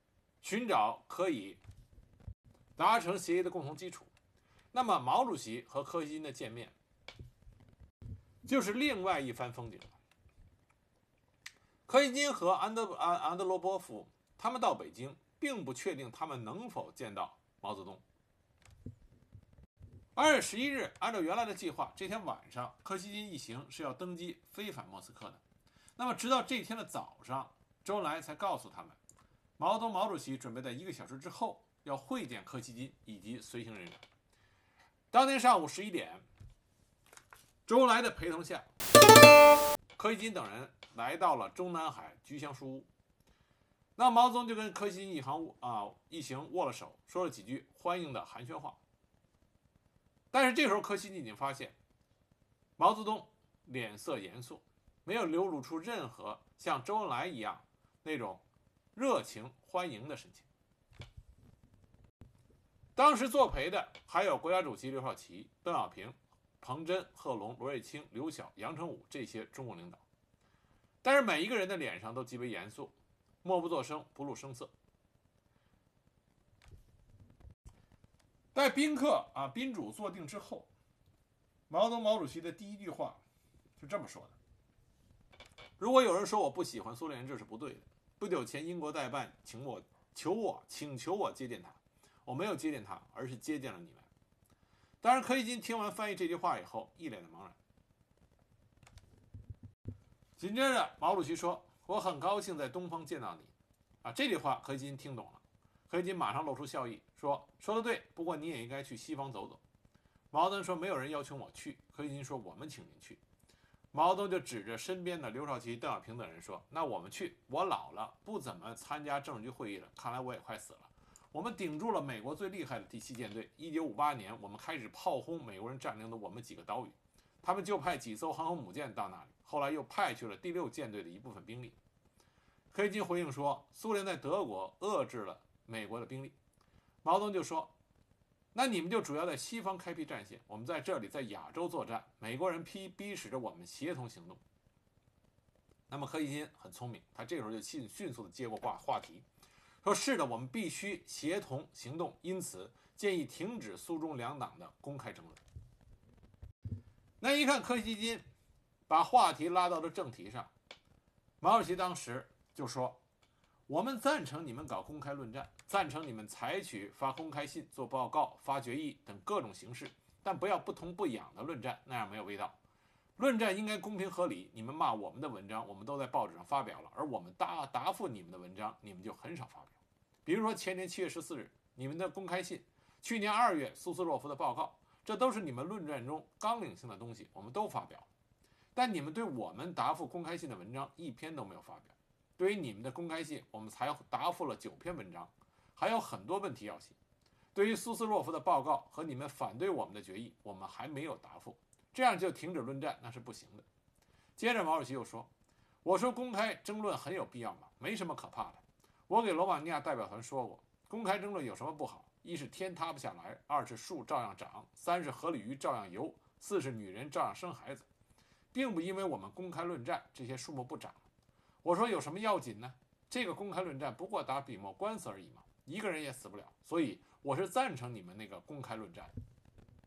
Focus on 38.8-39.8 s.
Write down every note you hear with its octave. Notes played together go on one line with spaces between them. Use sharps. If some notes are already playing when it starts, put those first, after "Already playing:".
D5
G#4
A4
D5
D4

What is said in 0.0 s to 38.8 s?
寻找可以达成协议的共同基础。那么，毛主席和柯西金的见面就是另外一番风景了。柯西金和安德安安德罗波夫他们到北京，并不确定他们能否见到毛泽东。二月十一日，按照原来的计划，这天晚上柯西金一行是要登机飞返莫斯科的。那么，直到这天的早上，周恩来才告诉他们，毛泽东毛主席准备在一个小时之后要会见柯西金以及随行人员。当天上午十一点，周恩来的陪同下，